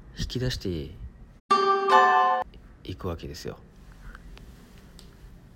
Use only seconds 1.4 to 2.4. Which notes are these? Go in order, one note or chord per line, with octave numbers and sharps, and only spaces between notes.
G4
C5 F#5 A5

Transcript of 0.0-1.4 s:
引き出して